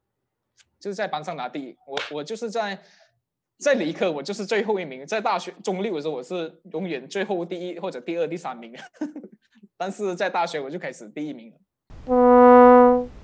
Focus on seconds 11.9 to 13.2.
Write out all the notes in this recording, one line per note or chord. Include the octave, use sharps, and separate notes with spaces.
B3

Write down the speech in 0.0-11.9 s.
就是在班上拿第一，我我就是在。在理科，我就是最后一名；在大学中六的时候，我是永远最后第一或者第二、第三名。但是在大学，我就开始第一名了。